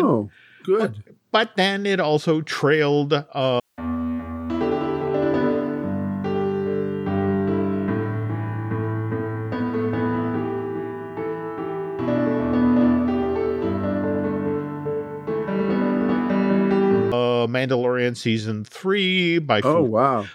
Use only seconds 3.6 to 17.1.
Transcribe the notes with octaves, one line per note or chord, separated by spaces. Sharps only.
E2
E2
E4
D3 G4
G4
E4
D3 G4
D4
E4
B3
D3 D4
G2
D3 G4
D3
G2 G4
D3 E4
A2
E3
A2
A2
A2 B3
A3
E3 B3
E4
E3 G4
E3
E3 A4
E3 G4
B2 E4
D4
E4
A3
E2
B3
D4
E2 E4
G4
E2
A4
G2 E4
D4
D3 D4
A3
D3
D3
E3 A3
G3
A3
E3 B3
D4
A3
E3 B3
G3
E3 G3
G4
A2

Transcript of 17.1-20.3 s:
Mandalorian season three by oh, wow.